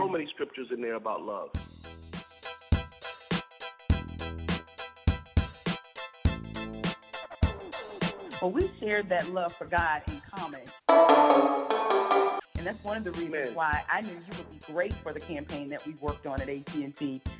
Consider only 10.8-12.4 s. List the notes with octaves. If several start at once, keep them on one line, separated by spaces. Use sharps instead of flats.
E3 E4
D3 D4
C#3 C#4
A3
G3 G4
G3 G4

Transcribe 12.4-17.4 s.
and that's one of the reasons why I knew you would be great for the campaign that we worked on at AT&T